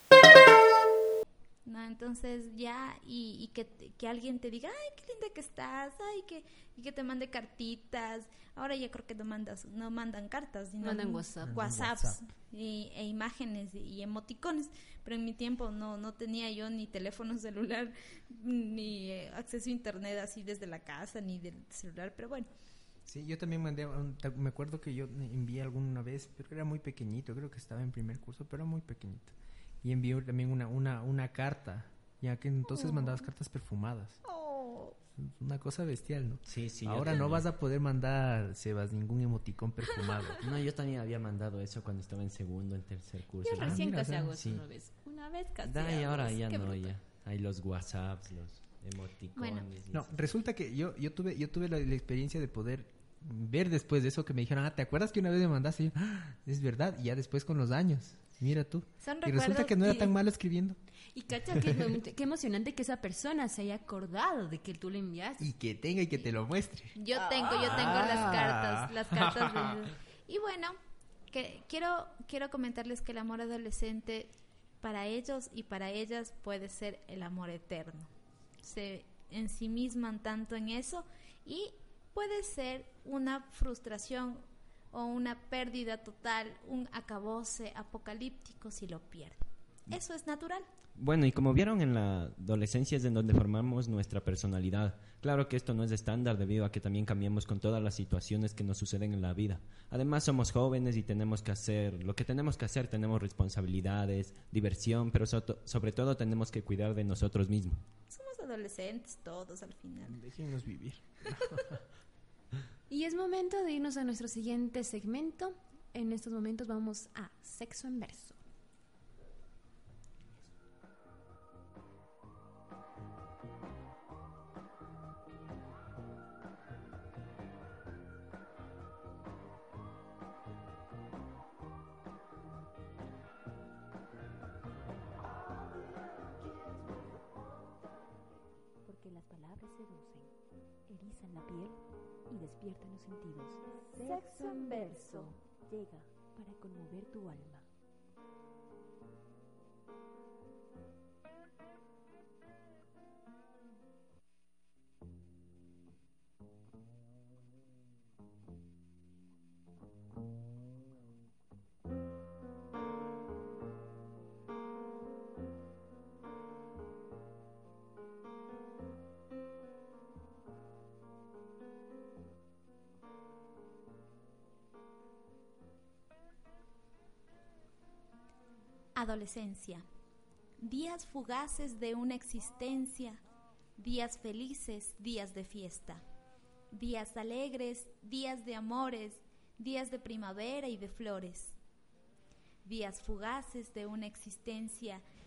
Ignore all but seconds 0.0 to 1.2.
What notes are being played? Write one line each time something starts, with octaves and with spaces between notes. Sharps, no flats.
C5
D#5
C5
A4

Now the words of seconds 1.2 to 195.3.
¿no? Entonces ya, y, y que, que alguien te diga, ay, qué linda que estás, ay, que, y que te mande cartitas. Ahora ya creo que no mandas, no mandan cartas, sino Mandan WhatsApp. WhatsApps WhatsApp. y, e imágenes y emoticones. Pero en mi tiempo no, no tenía yo ni teléfono celular, ni eh, acceso a internet así desde la casa, ni del celular, pero bueno. Sí, yo también mandé, me acuerdo que yo envié alguna vez, pero era muy pequeñito, creo que estaba en primer curso, pero era muy pequeñito. Y envié también una, una, una carta, ya que entonces mandabas cartas perfumadas. Es Una cosa bestial, ¿no? Sí, sí. Ahora no vas a poder mandar, Sebas, ningún emoticón perfumado. No, yo también había mandado eso cuando estaba en segundo, en tercer curso. Yo Ah, recién mira, casi hago eso sí. una vez. Una vez casi. Da, y ahora ya Qué no, bruto. ya. Hay los WhatsApps, los emoticones. Bueno. No, resulta que yo, yo tuve, yo tuve la, la experiencia de poder ver después de eso que me dijeron, ah, ¿te acuerdas que una vez me mandaste? Y yo, "Ah, es verdad, y ya después con los años, mira tú. Son y resulta que no era tan malo escribiendo. Y cacha, qué, qué emocionante que esa persona se haya acordado de que tú le enviaste. Y que tenga y que te lo muestre. Yo tengo, yo tengo Ah. las cartas, las cartas. de- Y bueno, que quiero quiero comentarles que el amor adolescente para ellos y para ellas puede ser el amor eterno. Se ensimisman tanto en eso y puede ser una frustración o una pérdida total, un acabose apocalíptico si lo pierden. Eso es natural. Bueno, y como vieron en la adolescencia es en donde formamos nuestra personalidad. Claro que esto no es estándar debido a que también cambiamos con todas las situaciones que nos suceden en la vida. Además somos jóvenes y tenemos que hacer lo que tenemos que hacer. Tenemos responsabilidades, diversión, pero so- sobre todo tenemos que cuidar de nosotros mismos. Somos adolescentes todos al final. Déjenos vivir. Y es momento de irnos a nuestro siguiente segmento. En estos momentos vamos a sexo en verso. Porque las palabras seducen, erizan la piel despiertan los sentidos. Sexo en verso. Llega para conmover tu alma. Adolescencia. Días fugaces de una existencia, días felices, días de fiesta, días alegres, días de amores, días de primavera y de flores, días fugaces de una existencia,